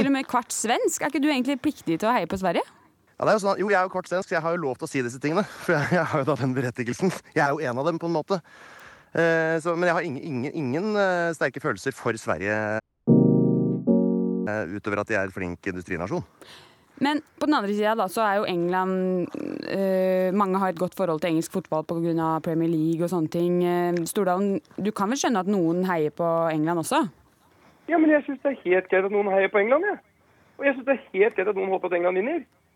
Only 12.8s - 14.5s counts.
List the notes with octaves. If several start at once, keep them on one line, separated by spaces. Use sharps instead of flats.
C3 D#3 F#3 A#3
F#3 A#3 C#4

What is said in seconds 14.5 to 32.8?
utover at de er en flink industrinasjon. Men på den andre sida så er jo England eh, Mange har et godt forhold til engelsk fotball pga. Premier League og sånne ting. Stordalen, du kan vel skjønne at noen heier på England også? Ja, men jeg syns det er helt greit at noen heier på England, jeg. Ja. Og jeg syns det er helt greit at noen håper at England vinner.